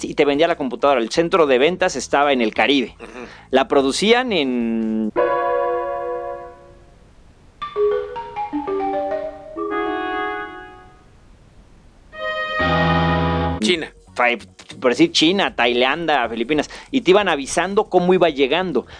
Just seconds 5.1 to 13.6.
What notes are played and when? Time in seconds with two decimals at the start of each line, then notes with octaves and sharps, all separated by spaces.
5.16 F4 B4 C#5
7.62 D6
7.76 G#4
7.91 B4
8.16 A#5
8.36 G#5
8.53 D4
8.67 G4
8.80 G5
8.93 D5
9.11 D#5
9.56 E4 G#4 D6
9.71 D4 E4 F#4 G#4 E5
9.86 D#4 E5
12.19 C5 D#5
12.60 E2 E3 C4 C#4 F4 G5